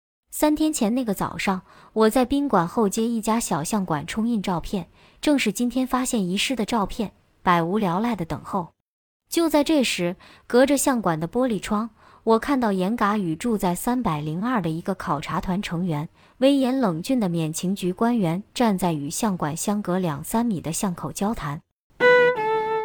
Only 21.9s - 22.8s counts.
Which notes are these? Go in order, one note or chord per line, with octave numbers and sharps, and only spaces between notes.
B4
A4